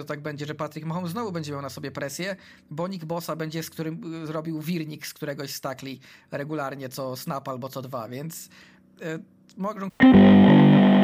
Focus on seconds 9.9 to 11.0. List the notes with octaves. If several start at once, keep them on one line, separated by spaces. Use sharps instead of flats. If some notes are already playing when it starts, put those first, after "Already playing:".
C4
G2 G3 B3
D3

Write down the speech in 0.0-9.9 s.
to tak będzie, że Patrick Mahomes znowu będzie miał na sobie presję, bo Nick Bossa będzie, z którym e, zrobił wirnik z któregoś stakli regularnie co snap albo co dwa, więc e, mogą